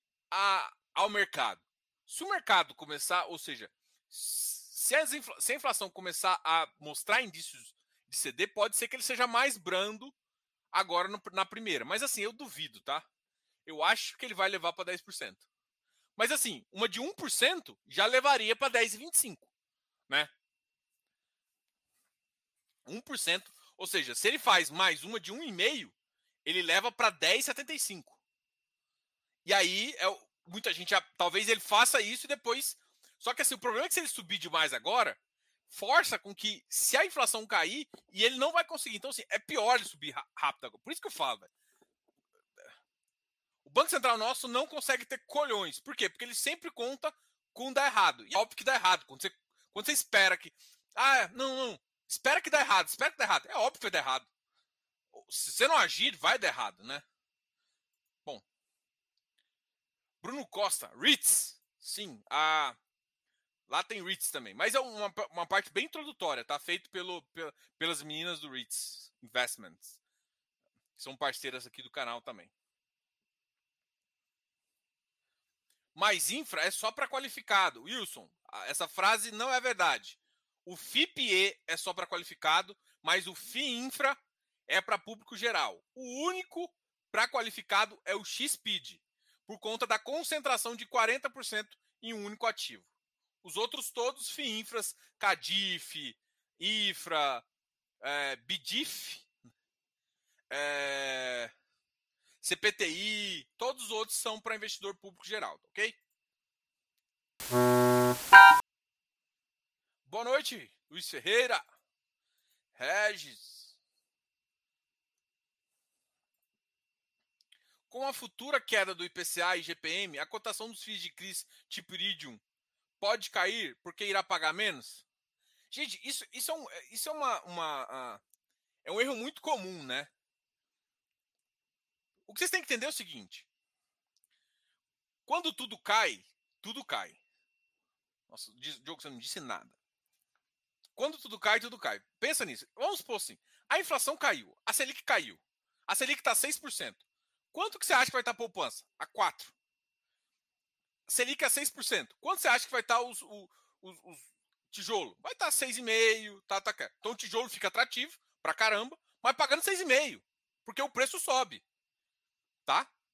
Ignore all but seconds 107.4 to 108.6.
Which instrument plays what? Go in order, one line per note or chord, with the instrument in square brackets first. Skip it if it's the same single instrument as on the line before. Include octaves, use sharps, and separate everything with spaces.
[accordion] B2
[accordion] G5 A#5 F6 [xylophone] B5 G6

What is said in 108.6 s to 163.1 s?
Boa noite, Luiz Ferreira, Regis, Com a futura queda do IPCA e GPM, a cotação dos FIIs de CRIs tipo Iridium pode cair porque irá pagar menos? Gente, isso, isso é, um, isso é uma, uma uh, é um erro muito comum, né? O que vocês têm que entender é o seguinte: quando tudo cai, tudo cai. Nossa, Diogo, você não disse nada. Quando tudo cai, tudo cai. Pensa nisso. Vamos supor assim: a inflação caiu, a Selic caiu. A Selic está 6%. Quanto que você acha que vai estar a poupança? A 4. Selic a 6%. Quanto você acha que vai estar os, os, os, os tijolo? Vai estar 6,5%. Tá, tá, tá. Então o tijolo fica atrativo pra caramba, mas pagando 6,5%. Porque o preço sobe. Tá?